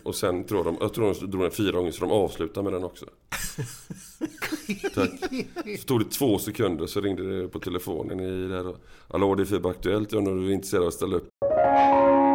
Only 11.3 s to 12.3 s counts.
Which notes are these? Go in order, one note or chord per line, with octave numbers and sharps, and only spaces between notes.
C#5
D#5
F5
C#4 G#5
F4
A#5
C#4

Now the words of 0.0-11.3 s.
Och sen tror de, jag tror de drog den fyra gånger så de avslutar med den också. Tack. Så tog det två sekunder så ringde det på telefonen i där och, Hallå det är FIBA Aktuellt, jag undrar om du är intresserad av att ställa upp